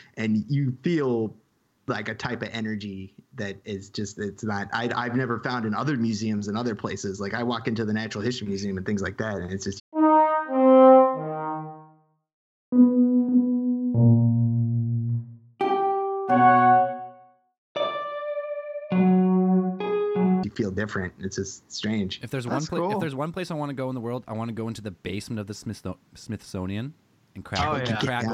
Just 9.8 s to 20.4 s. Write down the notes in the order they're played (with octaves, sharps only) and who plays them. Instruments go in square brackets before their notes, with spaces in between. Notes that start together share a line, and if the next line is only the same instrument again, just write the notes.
[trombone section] D#4
C4
D#3
[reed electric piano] B3
B3
A#2
[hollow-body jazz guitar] G4
[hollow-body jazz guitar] B2 [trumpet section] C#5 F#5
[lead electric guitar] D5
F#3
G#4
F#3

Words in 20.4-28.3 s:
you feel different. It's just strange. if there's That's one place, cool. if there's one place I want to go in the world, I want to go into the basement of the Smithso- Smithsonian and crack, Oh, yeah. crack Yeah.